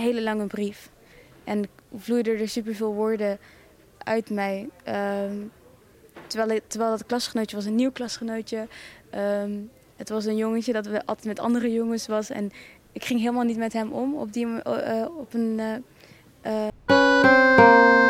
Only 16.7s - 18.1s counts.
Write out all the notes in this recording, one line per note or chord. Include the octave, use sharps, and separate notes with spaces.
C#4 B4
C4 C5
A#3